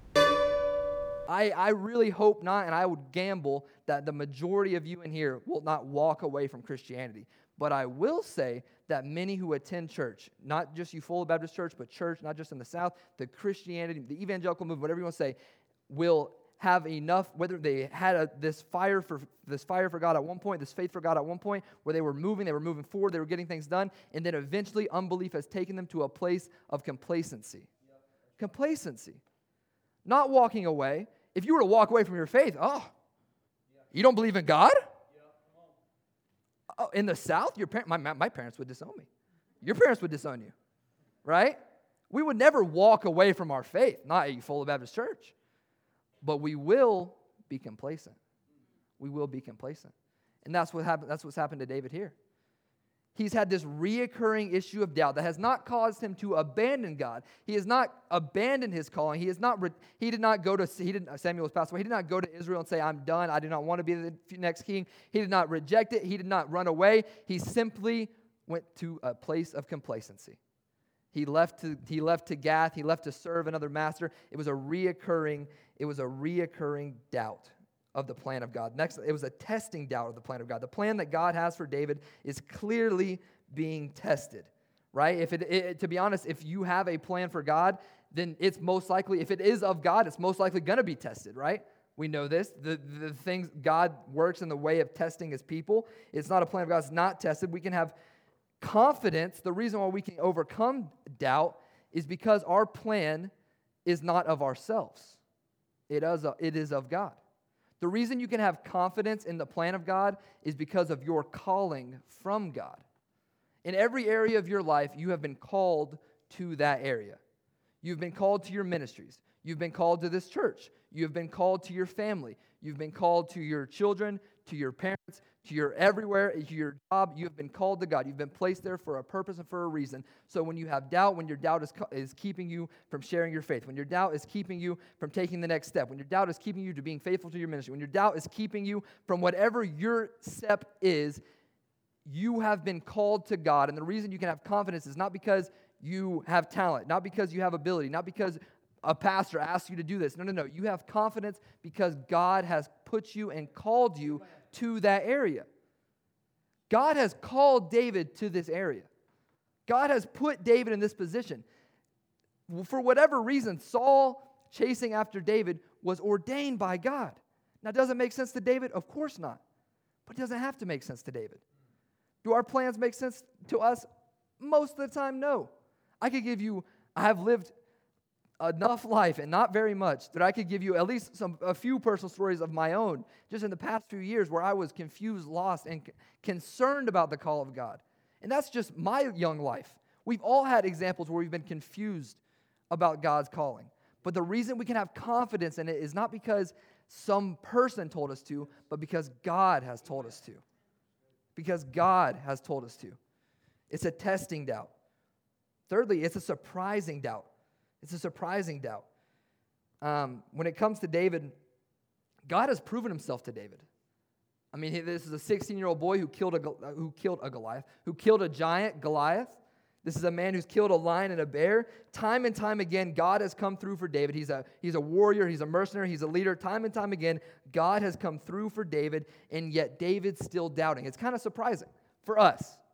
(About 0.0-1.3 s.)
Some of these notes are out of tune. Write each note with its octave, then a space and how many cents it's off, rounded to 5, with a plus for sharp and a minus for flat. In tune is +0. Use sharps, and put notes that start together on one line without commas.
B4 +20 D5 -25